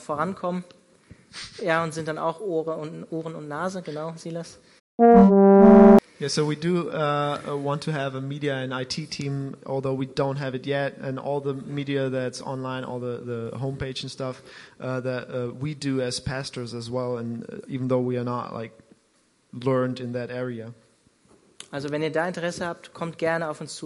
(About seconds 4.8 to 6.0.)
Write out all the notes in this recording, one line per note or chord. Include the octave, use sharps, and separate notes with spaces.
A#3
G3
G3
A3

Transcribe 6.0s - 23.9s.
Yeah, so we do uh, uh, want to have a media and IT team, although we don't have it yet, and all the media that's online, all the, the homepage and stuff uh, that uh, we do as pastors as well, and uh, even though we are not like learned in that area. Also wenn ihr da Interesse habt, kommt gerne auf uns zu.